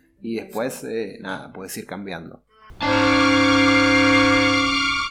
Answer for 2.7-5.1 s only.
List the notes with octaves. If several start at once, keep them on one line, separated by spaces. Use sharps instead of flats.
G#2 C#4 A5 C#6 D6 F6 C7